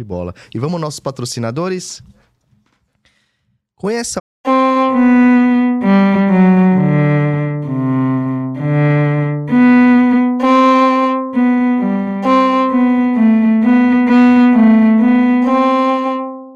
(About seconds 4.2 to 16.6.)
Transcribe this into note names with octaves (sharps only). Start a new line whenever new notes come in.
C4
B3
G3
F#3
D3
C3
D3
B3
C4
B3
G3
C4
B3
A3
B3
B3
A3
B3
C4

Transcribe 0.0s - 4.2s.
bola. E vamos aos nossos patrocinadores? Conheça